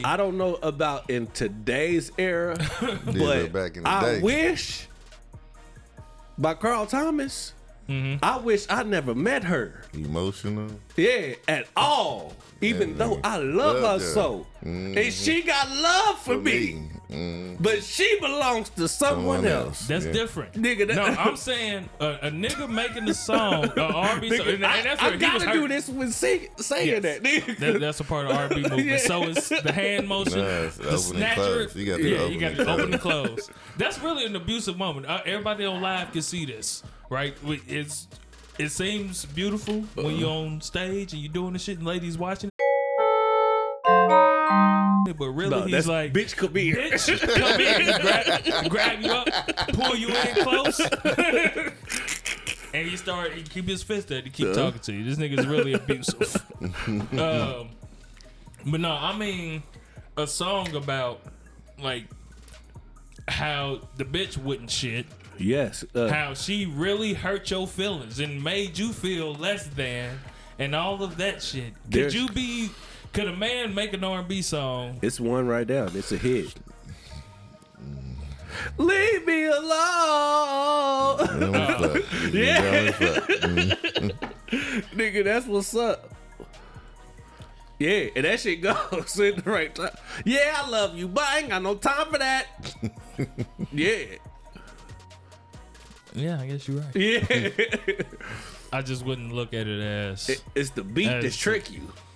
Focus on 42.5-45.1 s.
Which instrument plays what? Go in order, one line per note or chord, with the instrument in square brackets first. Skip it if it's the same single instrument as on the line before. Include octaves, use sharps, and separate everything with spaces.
[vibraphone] B4 C#5 G#5
[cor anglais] A4
[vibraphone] F#3 A4 F5 [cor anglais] C5
[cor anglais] D#4 [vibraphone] C#5 A#5 B5
[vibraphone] G3 C6